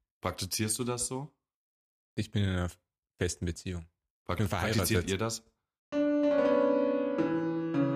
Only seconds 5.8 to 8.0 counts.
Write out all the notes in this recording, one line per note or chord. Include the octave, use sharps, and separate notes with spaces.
D4
D4
C#4
B3
C#4
E3
C#3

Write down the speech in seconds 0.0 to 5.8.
Praktizierst du das so? Ich bin in einer festen Beziehung. Praktiziert ihr das?